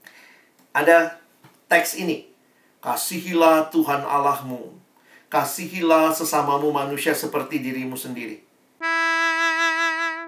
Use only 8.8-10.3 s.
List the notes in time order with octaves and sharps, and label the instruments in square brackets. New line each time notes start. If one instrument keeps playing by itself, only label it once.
[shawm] E4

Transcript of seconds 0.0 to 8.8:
Ada teks ini. Kasihilah Tuhan Allahmu. Kasihilah sesamamu manusia seperti dirimu sendiri.